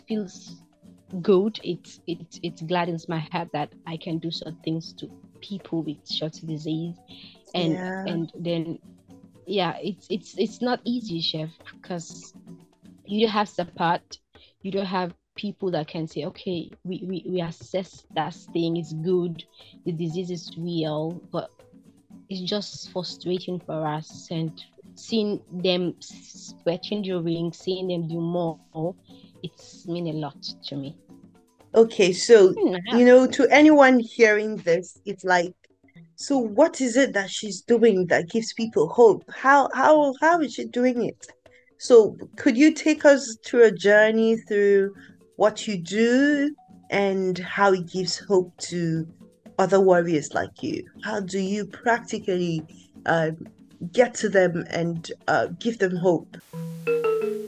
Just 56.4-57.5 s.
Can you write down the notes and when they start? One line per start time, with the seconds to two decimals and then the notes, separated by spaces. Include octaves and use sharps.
56.53 E3
56.87 C#4 A#4
57.04 A4
57.21 A3 G#4